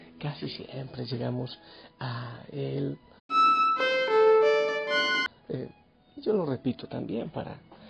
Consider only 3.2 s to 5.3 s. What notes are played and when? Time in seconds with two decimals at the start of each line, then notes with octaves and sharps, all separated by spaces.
3.32 E6
3.78 C5
4.11 A4
4.43 D5
4.89 C6 F#6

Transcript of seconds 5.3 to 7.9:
Eh, yo lo repito también para,